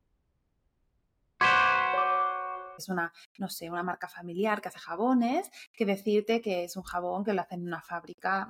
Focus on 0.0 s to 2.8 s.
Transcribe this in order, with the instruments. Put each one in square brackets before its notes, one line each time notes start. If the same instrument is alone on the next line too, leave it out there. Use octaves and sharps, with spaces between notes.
[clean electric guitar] F#4 B4 C5 [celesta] C6 D6 G#6
[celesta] C#5 D6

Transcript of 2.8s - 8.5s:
es una, no sé, una marca familiar que hace jabones, que decirte que es un jabón que lo hace en una fábrica